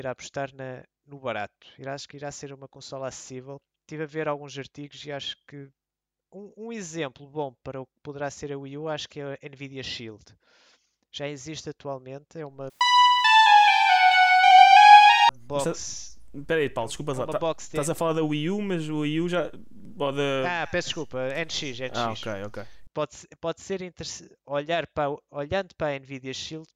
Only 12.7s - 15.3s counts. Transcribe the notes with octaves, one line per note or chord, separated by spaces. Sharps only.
B5
A5
G#5
G5
F#5
F#5
G5
F#5
G5
G#5
A#5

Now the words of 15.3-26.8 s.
box. Espera aí, Paulo, desculpa lá. Tá, estás a falar da Wii U, mas o Wii U já. Pode... Ah, peço desculpa, NX, NX. Ah, ok, ok. Pode, pode ser interessante. Olhar para, olhando para a Nvidia Shield,